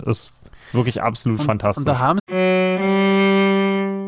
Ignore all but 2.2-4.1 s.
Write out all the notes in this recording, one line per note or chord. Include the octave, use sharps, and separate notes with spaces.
F#3
G3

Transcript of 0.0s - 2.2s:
ist wirklich absolut und, fantastisch. Und da haben